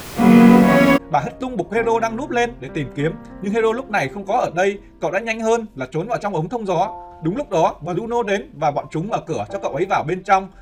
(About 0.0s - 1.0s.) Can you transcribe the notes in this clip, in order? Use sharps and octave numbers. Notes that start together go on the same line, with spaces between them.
D#2 C#3 F#3 A#3 B3 B4
E3 B3 C#4 C#5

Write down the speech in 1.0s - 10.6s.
Bà hất tung bục Hero đang núp lên để tìm kiếm, nhưng Hero lúc này không có ở đây. Cậu đã nhanh hơn là trốn vào trong ống thông gió. Đúng lúc đó, Bruno đến và bọn chúng mở cửa cho cậu ấy vào bên trong.